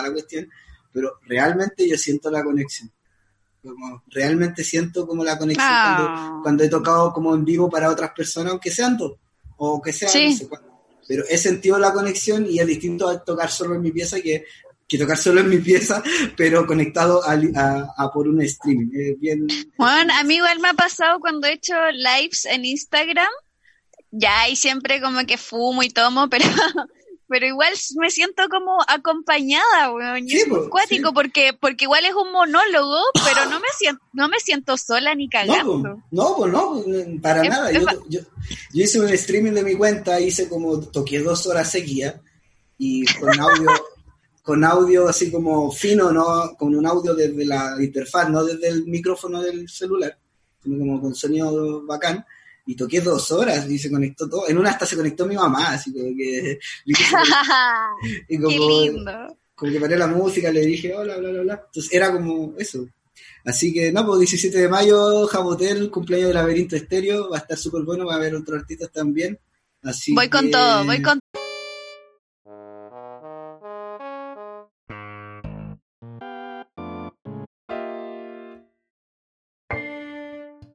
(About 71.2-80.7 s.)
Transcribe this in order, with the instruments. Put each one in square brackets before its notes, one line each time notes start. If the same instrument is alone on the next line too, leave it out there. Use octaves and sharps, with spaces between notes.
[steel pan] G#4 C#5 [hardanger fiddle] D5
[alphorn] G#2
B2
D#3
G#3
C#4
G#3
[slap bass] G#2
G#1
[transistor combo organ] A#2
B3 G4 F5 G5
F2 A3 B3 D4 F4 D6
A2 C#3 G#3
[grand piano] A#3 F4 G4 D#5 E5
[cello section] D4 [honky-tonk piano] C7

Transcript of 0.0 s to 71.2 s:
la cuestión, pero realmente yo siento la conexión. Como realmente siento como la conexión cuando, cuando, he tocado como en vivo para otras personas, aunque sean dos, o que sean no sé Pero he sentido la conexión y es distinto a tocar solo en mi pieza que, que tocar solo en mi pieza, pero conectado a, a, por un streaming. bien, Juan, a mí igual me ha pasado cuando he hecho lives en Instagram, ya y siempre como que fumo y tomo, pero pero igual me siento como acompañada, weón. Sí, es muy cuático porque, porque igual es un monólogo, pero no me siento, no me siento sola ni cagando. No, pues no, para nada. Yo, yo, yo, hice un streaming de mi cuenta, hice como, toqué dos horas seguidas y con audio, con audio así como fino, ¿no? Con un audio desde la interfaz, no desde el micrófono del celular, sino como con sonido bacán y toqué dos horas y se conectó todo. En una hasta se conectó mi mamá, así como que. y como, Qué lindo. Como que paré la música, le dije hola, bla, bla, bla. Entonces era como eso. Así que, no, pues 17 de mayo, Jabotel, cumpleaños del laberinto estéreo, va a estar súper bueno, va a haber otros artistas también. Así voy con todo, voy con